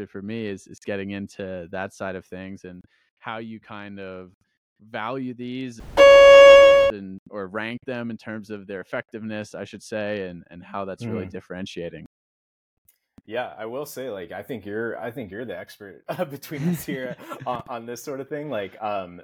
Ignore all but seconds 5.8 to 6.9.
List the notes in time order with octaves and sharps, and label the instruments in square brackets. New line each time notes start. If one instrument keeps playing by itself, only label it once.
[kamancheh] C#5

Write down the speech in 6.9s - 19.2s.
and or rank them in terms of their effectiveness i should say and and how that's really Mm. differentiating Yeah, I will say, like, I think you're, I think you're the expert uh, between us here on, on this sort of thing. Like, um,